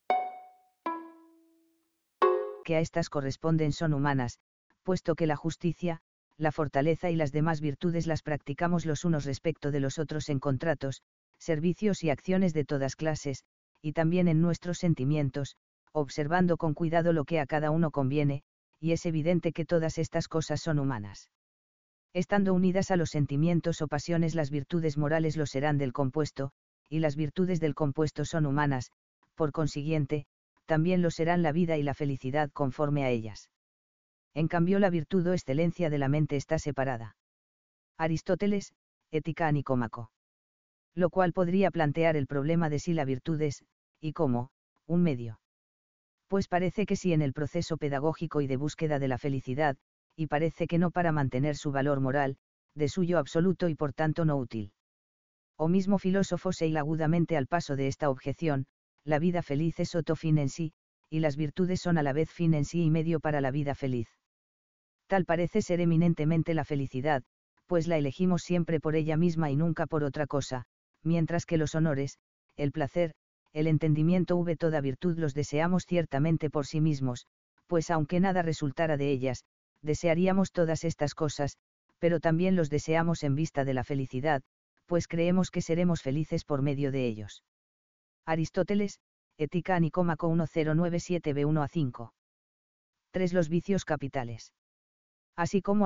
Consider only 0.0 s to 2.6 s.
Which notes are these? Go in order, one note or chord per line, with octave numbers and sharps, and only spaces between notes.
F#5
E4
F#4 G#4 C5